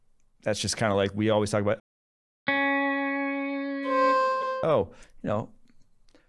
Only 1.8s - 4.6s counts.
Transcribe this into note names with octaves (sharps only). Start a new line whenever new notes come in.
C#4
C5